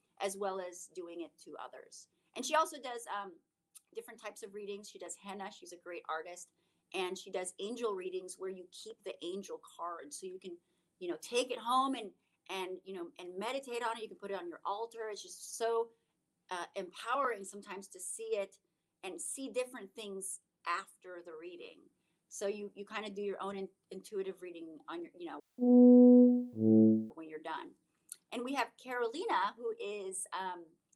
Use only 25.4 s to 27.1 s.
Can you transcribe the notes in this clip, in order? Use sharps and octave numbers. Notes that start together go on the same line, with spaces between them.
B3
A2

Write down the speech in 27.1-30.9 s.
when you're done. And we have Carolina who is um,